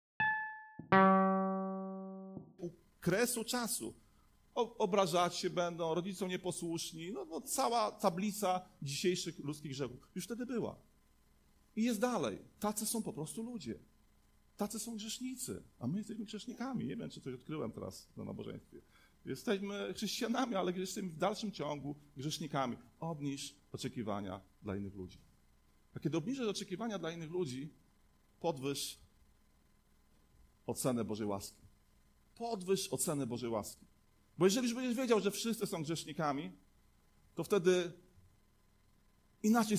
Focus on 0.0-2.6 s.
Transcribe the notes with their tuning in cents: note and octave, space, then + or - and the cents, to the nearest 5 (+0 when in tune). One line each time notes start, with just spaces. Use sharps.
A5 -25
G3 -45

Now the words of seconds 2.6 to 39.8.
u kresu czasu. O, obrażać się będą, rodzicom nieposłuszni, no, no cała tablica dzisiejszych ludzkich grzechów już wtedy była. I jest dalej. Tacy są po prostu ludzie. Tacy są grzesznicy, a my jesteśmy grzesznikami. Nie wiem, czy coś odkryłem teraz na nabożeństwie. Jesteśmy chrześcijanami, ale jesteśmy w dalszym ciągu grzesznikami. Obniż oczekiwania dla innych ludzi. A kiedy obniżasz oczekiwania dla innych ludzi, podwyż ocenę Bożej łaski. Podwyż ocenę Bożej łaski. Bo jeżeli już będziesz wiedział, że wszyscy są grzesznikami, to wtedy inaczej